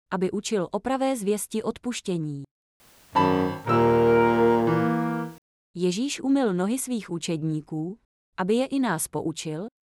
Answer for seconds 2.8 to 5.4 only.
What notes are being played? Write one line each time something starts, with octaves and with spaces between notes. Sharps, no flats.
G#1 F#2 A5 B5
D#1 A#2 A#4 E6
E3 A#3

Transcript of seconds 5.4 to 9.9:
Ježíš umyl nohy svých učedníků, aby je i nás poučil,